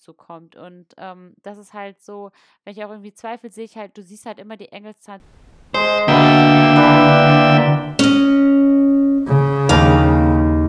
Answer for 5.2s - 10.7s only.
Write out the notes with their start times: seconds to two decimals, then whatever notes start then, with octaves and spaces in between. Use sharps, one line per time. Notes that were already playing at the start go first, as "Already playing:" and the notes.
5.74 G#3 C5
6.08 B2 D3 A#3 E5 G5 B5
6.76 E3 D4
7.99 C#4 D#5
9.28 C#3
9.69 D#2 A#4 F5